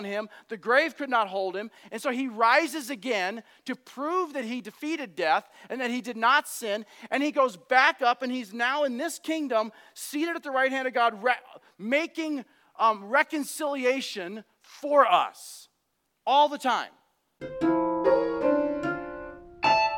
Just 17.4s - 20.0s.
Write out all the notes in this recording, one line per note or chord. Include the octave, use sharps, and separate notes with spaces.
C5
F3 E4
G#4 A#4 C#5
C#4 D4 C5
F4
D5 E5 A5 F7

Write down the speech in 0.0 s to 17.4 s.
him. The grave could not hold him. And so he rises again to prove that he defeated death and that he did not sin. And he goes back up and he's now in this kingdom, seated at the right hand of God, re- making um, reconciliation for us all the time,